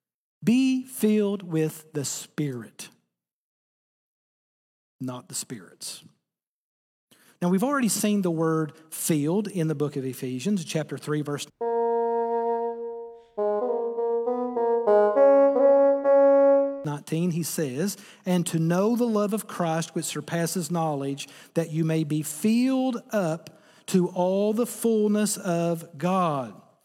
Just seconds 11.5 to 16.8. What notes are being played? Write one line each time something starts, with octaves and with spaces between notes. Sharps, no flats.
A#3
G#3
B3
A#3
A#3
B3
A#3
G#3
C#4
B3
C#4
C#4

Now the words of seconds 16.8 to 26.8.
19. He says, And to know the love of Christ which surpasses knowledge, that you may be filled up to all the fullness of God.